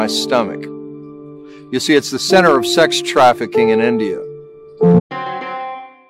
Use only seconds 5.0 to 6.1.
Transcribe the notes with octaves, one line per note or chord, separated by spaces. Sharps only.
F#3 C4
F#3
F#3 C4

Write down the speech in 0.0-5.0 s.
stomach. You see, it's the center of sex trafficking in India.